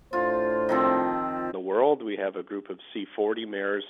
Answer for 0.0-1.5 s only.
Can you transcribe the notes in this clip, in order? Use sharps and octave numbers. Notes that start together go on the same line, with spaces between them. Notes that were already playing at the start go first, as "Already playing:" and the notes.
A2 D4 F4 C5
D#3 F3 C4